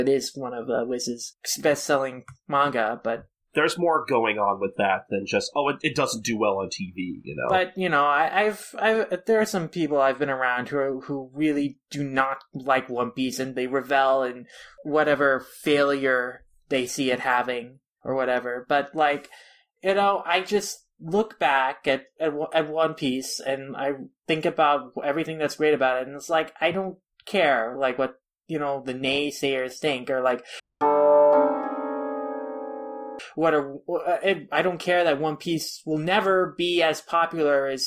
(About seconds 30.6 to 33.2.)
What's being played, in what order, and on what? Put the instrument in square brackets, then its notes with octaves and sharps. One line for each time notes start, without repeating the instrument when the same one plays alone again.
[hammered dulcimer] D3 G3 A4 A5
C4 C#4 D#4 A4
G#4